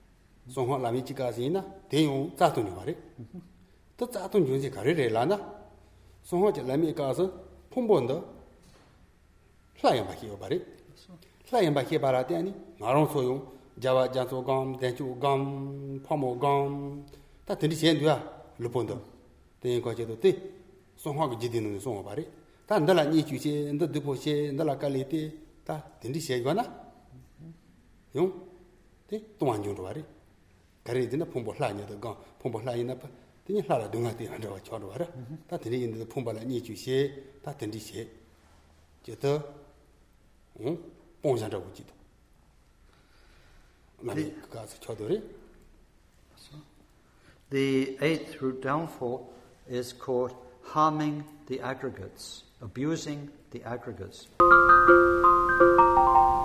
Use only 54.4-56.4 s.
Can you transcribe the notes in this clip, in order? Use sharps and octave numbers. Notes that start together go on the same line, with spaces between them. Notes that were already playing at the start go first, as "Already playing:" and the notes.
Already playing: F4 C5 C6 D#6
D6 F6
D#6 G6
F4 C5 D6 F6
C6 D#6
G6
F4 C5 D6 F6
A#5 D6
G5 A#5
C6
G5 A#5